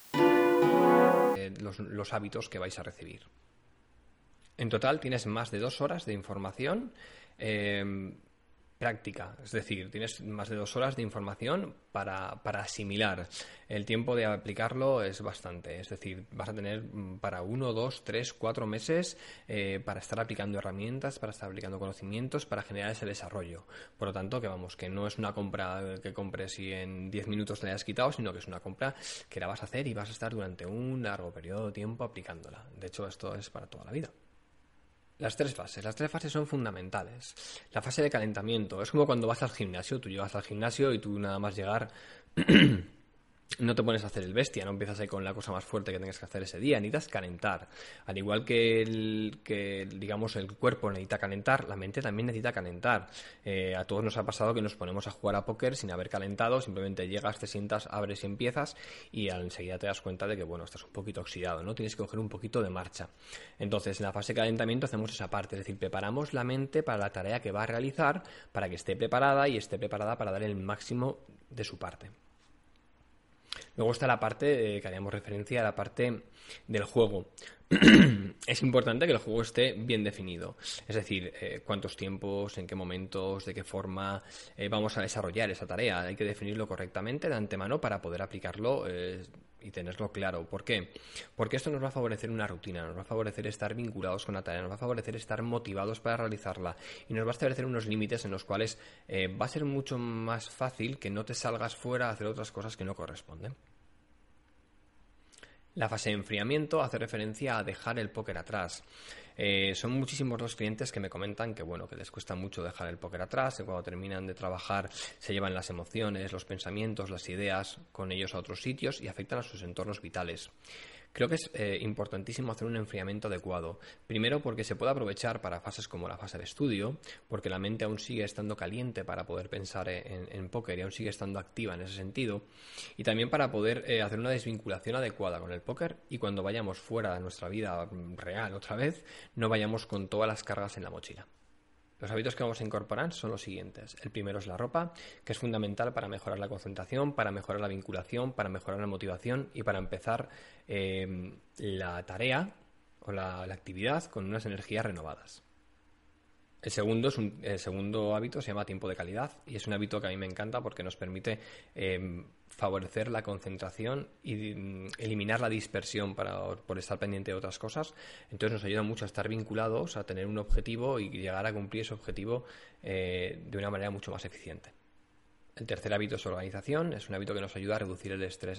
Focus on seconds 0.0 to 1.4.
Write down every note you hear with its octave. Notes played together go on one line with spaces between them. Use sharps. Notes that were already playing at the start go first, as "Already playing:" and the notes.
D4 F4 B4
F3 G#3 B3 C#4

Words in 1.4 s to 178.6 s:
los, los hábitos que vais a recibir. En total tienes más de dos horas de información em, práctica. Es decir, tienes más de dos horas de información para, para, asimilar. El tiempo de aplicarlo es bastante. Es decir, vas a tener mm, para uno, dos, tres, cuatro meses eh, para estar aplicando herramientas, para estar aplicando conocimientos, para generar ese desarrollo. Por lo tanto, que vamos, que no es una compra que compres y en diez minutos te la hayas quitado, sino que es una compra que la vas a hacer y vas a estar durante un largo periodo de tiempo aplicándola. De hecho, esto es para toda la vida. Las tres fases. Las tres fases son fundamentales. La fase de calentamiento. Es como cuando vas al gimnasio. Tú llegas al gimnasio y tú nada más llegar no te pones a hacer el bestia, no empiezas ahí con la cosa más fuerte que tengas que hacer ese día, necesitas calentar. Al igual que, el, que digamos, el cuerpo necesita calentar, la mente también necesita calentar. Eh, a todos nos ha pasado que nos ponemos a jugar a póker sin haber calentado, simplemente llegas, te sientas, abres y empiezas y enseguida te das cuenta de que, bueno, estás un poquito oxidado, ¿no? Tienes que coger un poquito de marcha. Entonces, en la fase de calentamiento hacemos esa parte, es decir, preparamos la mente para la tarea que va a realizar, para que esté preparada y esté preparada para dar el máximo de su parte. Luego está la parte eh, que haríamos referencia a la parte del juego. es importante que el juego esté bien definido. Es decir, eh, cuántos tiempos, en qué momentos, de qué forma eh, vamos a desarrollar esa tarea. Hay que definirlo correctamente de antemano para poder aplicarlo y tenerlo claro. ¿Por qué? Porque esto nos va a favorecer una rutina, nos va a favorecer estar vinculados con la tarea, nos va a favorecer estar motivados para realizarla y nos va a establecer unos límites en los cuales va a ser mucho más fácil que no te salgas fuera a hacer otras cosas que no corresponden. La fase de enfriamiento hace referencia a dejar el póker atrás. Eh, son muchísimos los clientes que me comentan que bueno, que les cuesta mucho dejar el póker atrás, que cuando terminan de trabajar se llevan las emociones, los pensamientos, las ideas con ellos a otros sitios y afectan a sus entornos vitales. Creo que es eh, importantísimo hacer un enfriamiento adecuado. Primero porque se puede aprovechar para fases como la fase de estudio, porque la mente aún sigue estando caliente para poder pensar en, póker y aún sigue estando activa en ese sentido. Y también para poder eh, hacer una desvinculación adecuada con el póker y cuando vayamos fuera de nuestra vida real otra vez, no vayamos con todas las cargas en la mochila. Los hábitos que vamos a incorporar son los siguientes. El primero es la ropa, que es fundamental para mejorar la concentración, para mejorar la vinculación, para mejorar la motivación y para empezar eh, la tarea o la actividad con unas energías renovadas. El segundo, es un, el segundo hábito se llama tiempo de calidad y es un hábito que a mí me encanta porque nos permite em, favorecer la concentración y mm, eliminar la dispersión para, por estar pendiente de otras cosas. Entonces nos ayuda mucho a estar vinculados, a tener un objetivo y llegar a cumplir ese objetivo eh, de una manera mucho más eficiente. El tercer hábito es organización, es un hábito que nos ayuda a reducir el estrés